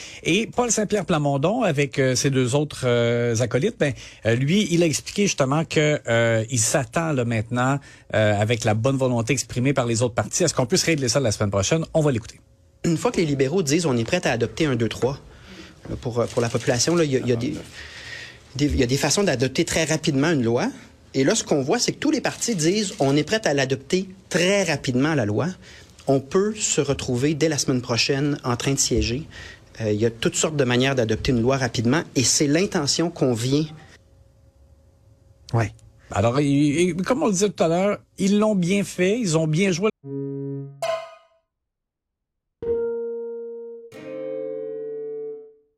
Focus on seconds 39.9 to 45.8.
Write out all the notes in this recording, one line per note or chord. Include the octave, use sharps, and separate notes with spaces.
C#3
E5 B5 C6 D#6 F#6
A#4
D3 C4 D#4